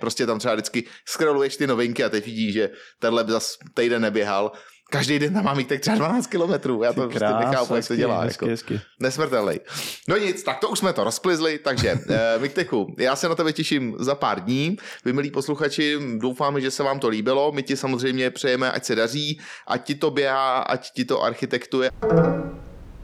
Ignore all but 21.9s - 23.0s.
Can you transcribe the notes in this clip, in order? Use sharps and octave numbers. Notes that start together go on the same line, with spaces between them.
A3
E3
D#3
C#4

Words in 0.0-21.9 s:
Prostě tam třeba vždycky scrolluješ ty novinky a teď vidíš, že tenhle zas týden neběhal. Každý den tam má Big Tech třeba 12 kilometrů. Já to prostě Krása, nechápu, jak to dělá. hezky, jako. hezky. Nesmrtelný. No nic, tak to už jsme to rozplizli, takže uh, Miktechu, já se na tebe těším za pár dní. Vy, milí posluchači, doufáme, že se vám to líbilo. My ti samozřejmě přejeme, ať se daří, ať ti to běhá, ať ti to architektuje,